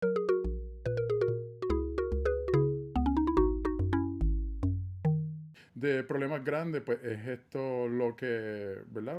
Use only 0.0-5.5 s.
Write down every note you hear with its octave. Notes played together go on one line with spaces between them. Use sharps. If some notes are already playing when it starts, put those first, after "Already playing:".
F#3 A#4
G#4
F#4 A#4
A#1
A#2 B4
A#4
G#4
F#4 A#4
A#2
F#4
C#2 E4 G#4
F#4 A#4
C#2
G#4 B4
F#4
C#3 E4 G#4
C#2 B3
C#4
D#4
E4
G#1 D#4 F#4
D#4 F#4
F#2
C#4 E4
G#1
F#2
D#3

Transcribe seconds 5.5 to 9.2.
de problemas grandes, pues es esto lo que, ¿verdad?